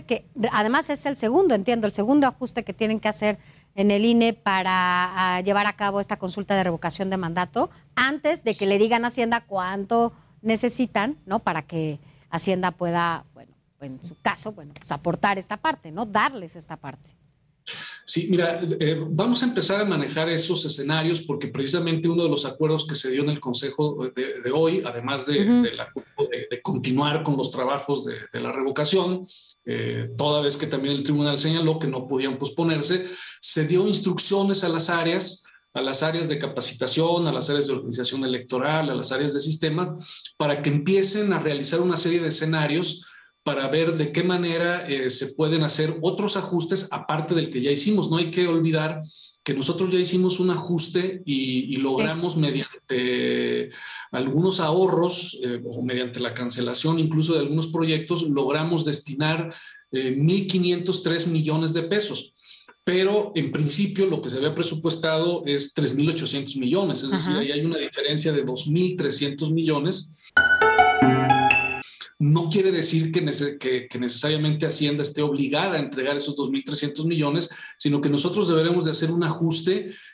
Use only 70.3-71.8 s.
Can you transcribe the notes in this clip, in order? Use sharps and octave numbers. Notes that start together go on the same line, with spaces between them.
F#6
A4
F#5
C3
G#5
E7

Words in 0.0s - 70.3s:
Que además es el segundo, entiendo, el segundo ajuste que tienen que hacer en el INE para ah, llevar a cabo esta consulta de revocación de mandato, antes de que le digan a Hacienda cuánto necesitan, ¿no? Para que Hacienda pueda, bueno, en su caso, bueno, pues aportar esta parte, ¿no? Darles esta parte. Sí, mira, eh, vamos a empezar a manejar esos escenarios porque precisamente uno de los acuerdos que se dio en el Consejo de, hoy, además de, de, continuar con los trabajos de, la revocación, eh, toda vez que también el tribunal señaló que no podían posponerse, se dio instrucciones a las áreas a las áreas de capacitación, a las áreas de organización electoral, a las áreas de sistema, para que empiecen a realizar una serie de escenarios para ver de qué manera eh, se pueden hacer otros ajustes aparte del que ya hicimos. No hay que olvidar que nosotros ya hicimos un ajuste y, logramos mediante algunos ahorros eh, o mediante la cancelación incluso de algunos proyectos, logramos destinar 1.503 eh, millones de pesos. pero en principio lo que se había presupuestado es 3.800 millones, es decir, ahí hay una diferencia de 2.300 millones.